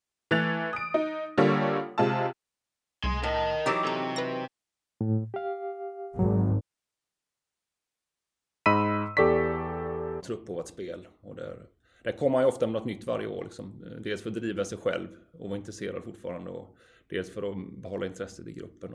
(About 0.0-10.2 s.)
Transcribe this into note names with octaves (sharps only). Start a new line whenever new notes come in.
E3 A3 F#6 A6 F7
D#6 D7
D#4
D3 G3 A#3 F4 A4 C#5
C3 G#3 F4 A5
C2 G#4 C6
A2 A#4 D#5
E3 F#3 D#4 G4 D6 E6 A6
C3 A4 A#5
B4 A#6
A2
G4 F5
G#1 F#3
G#2 D#5 B5 E6 B6 D#7
E2 G4 A4 D5 C#6 B6